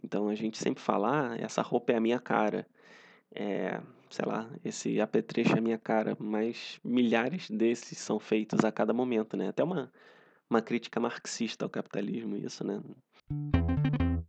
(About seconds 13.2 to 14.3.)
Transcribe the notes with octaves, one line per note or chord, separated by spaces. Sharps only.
D3
E2 C4
C4
D3
C4
B3
E2 C4